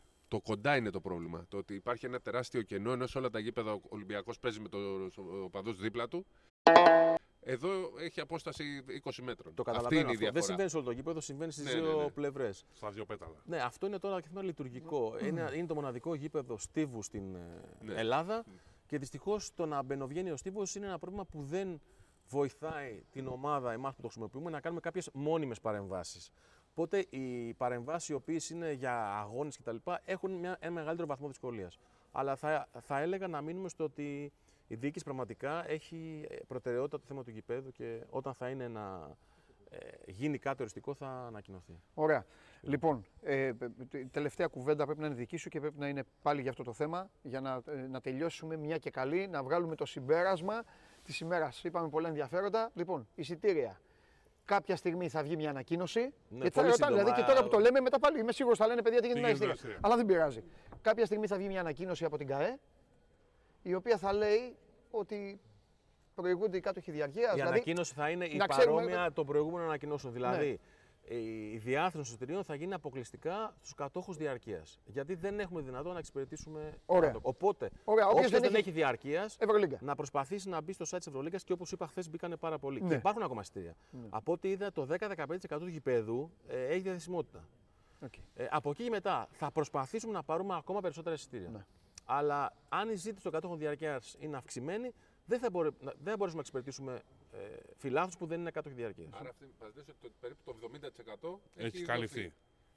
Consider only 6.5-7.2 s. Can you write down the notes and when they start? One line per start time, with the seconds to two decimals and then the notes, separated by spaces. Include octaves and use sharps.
6.67 E3
6.76 F3
6.86 E3